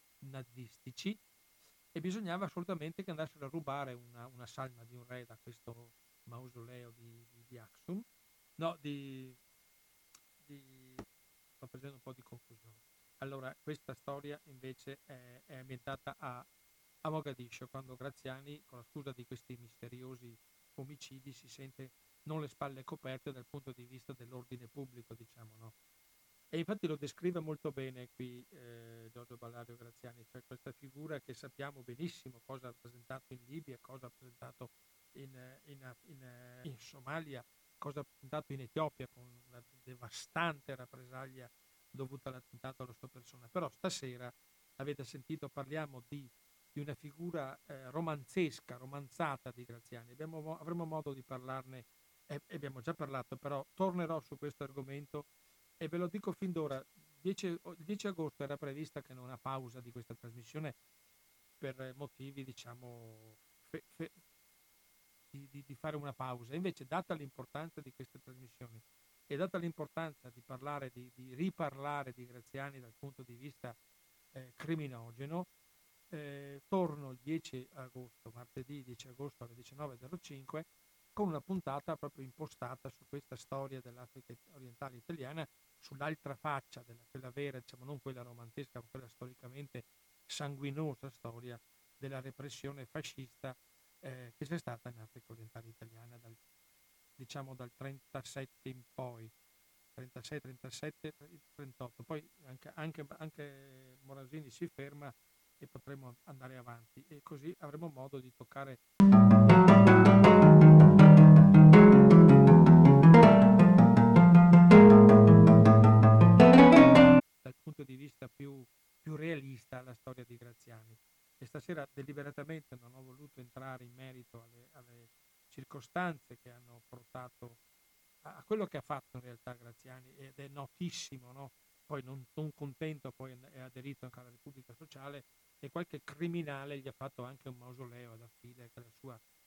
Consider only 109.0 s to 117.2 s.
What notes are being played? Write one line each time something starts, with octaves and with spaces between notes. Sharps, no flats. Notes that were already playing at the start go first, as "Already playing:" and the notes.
Already playing: G3
A2
A2
F3 F#3
A2 G3
A2 F#3
A2 G3
G2 F#3 G#3
D#3
D#3
G2
D#3 G3
D#3
G2
D#3
E3 F#3 G#3
C#3
E3
C#3
E2
E2
C#3
E3
A#3
A#2 G3 A3
A#2
F3
A#2
A#2
F3
F3
F3
A2 G#3 A#3
A2
A2
E3
A2
A2
A2
A2
F3
F2 A3 B3
C4
F2 B3 C#4
E4
C3 C#4 D#4
F2 C4 D4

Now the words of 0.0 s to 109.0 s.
nazistici e bisognava assolutamente che andassero a rubare una, una salma di un re da questo mausoleo di, di, di Axum, no, di, di, sto facendo un po' di confusione. Allora, questa storia invece è, è ambientata a, a Mogadiscio, quando Graziani, con la scusa di questi misteriosi omicidi, si sente non le spalle coperte dal punto di vista dell'ordine pubblico, diciamo, no? E infatti lo descrive molto bene qui eh, Giorgio Ballario Graziani, cioè questa figura che sappiamo benissimo cosa ha rappresentato in Libia, cosa ha rappresentato in, in, in, in Somalia, cosa ha rappresentato in Etiopia con una devastante rappresaglia dovuta all'attentato alla sua persona. Però stasera, avete sentito, parliamo di, di una figura eh, romanzesca, romanzata di Graziani. Abbiamo, avremo modo di parlarne, eh, abbiamo già parlato, però tornerò su questo argomento e ve lo dico fin d'ora. 10, il 10 agosto era prevista che non una pausa di questa trasmissione per motivi, diciamo, fe, fe, di, di, di fare una pausa. Invece, data l'importanza di queste trasmissioni, e data l'importanza di parlare, di, di, riparlare di Graziani dal punto di vista eh, criminogeno, eh, torno il 10 agosto, martedì 10 agosto alle 19.05, con una puntata proprio impostata su questa storia dell'Africa orientale italiana, sull'altra faccia, della, quella vera, diciamo non quella romantesca, ma quella storicamente sanguinosa storia della repressione fascista eh, che c'è stata in Africa orientale italiana dal diciamo dal 37 in poi, 36, 37, 38. Poi anche, anche, anche Morasini si ferma e potremo andare avanti e così avremo modo di toccare